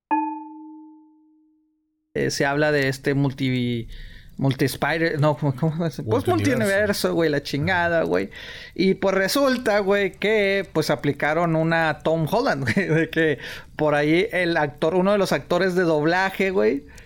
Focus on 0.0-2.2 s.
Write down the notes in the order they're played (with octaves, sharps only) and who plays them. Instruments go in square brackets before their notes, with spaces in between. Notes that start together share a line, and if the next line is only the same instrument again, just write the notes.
[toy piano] D#4 A5